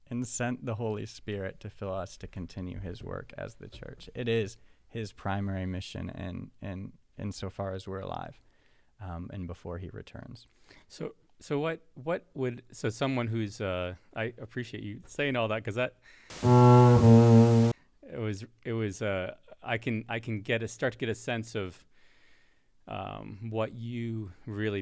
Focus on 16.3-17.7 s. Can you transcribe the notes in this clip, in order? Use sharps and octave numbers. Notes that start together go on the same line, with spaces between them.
B2
A#2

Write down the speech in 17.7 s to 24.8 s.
it was it was uh, I can I can get a start to get a sense of um, what you really